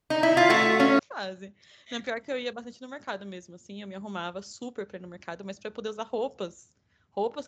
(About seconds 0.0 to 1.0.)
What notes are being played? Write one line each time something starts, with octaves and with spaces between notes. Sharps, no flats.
D#4
E4
F4
A3 F#4
C#4